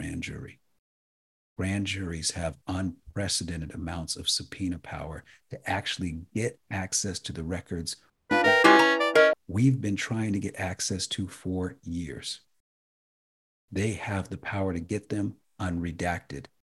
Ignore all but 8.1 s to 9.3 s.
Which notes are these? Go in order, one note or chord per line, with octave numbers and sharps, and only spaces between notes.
D4 F4 B4
A#4 B4 E5 G5
G#3 C#4 E4 F4 G4 G#5 D6
A#5
D5
C#4 A#4 D#5